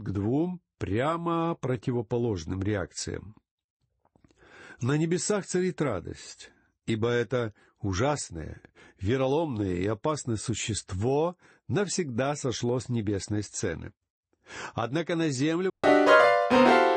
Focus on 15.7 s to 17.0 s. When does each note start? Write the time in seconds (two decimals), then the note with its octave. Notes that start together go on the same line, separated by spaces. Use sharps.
15.84 D4 F#4 G4 D#5 E5
16.06 B4 C#5 D#5 C6 F6
16.19 B4 D5 F5 C6
16.50 D2 B3 C4 C5 A#5
16.65 E4 F#4 G4 A4 C5 F5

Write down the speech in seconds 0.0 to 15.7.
к двум прямо противоположным реакциям. На небесах царит радость, ибо это ужасное, вероломное и опасное существо навсегда сошло с небесной сцены. Однако на землю